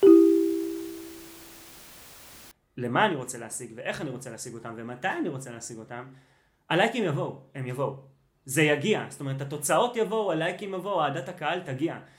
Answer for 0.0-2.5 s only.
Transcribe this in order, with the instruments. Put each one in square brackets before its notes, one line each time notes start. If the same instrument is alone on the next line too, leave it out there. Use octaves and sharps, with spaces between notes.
[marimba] E4 G4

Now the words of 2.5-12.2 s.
למה אני רוצה להשיג ואיך אני רוצה להשיג אותם ומתי אני רוצה להשיג אותם, הלייקים יבואו, הם יבואו. זה יגיע, זאת אומרת התוצאות יבואו, הלייקים יבואו, אהדת הקהל תגיע.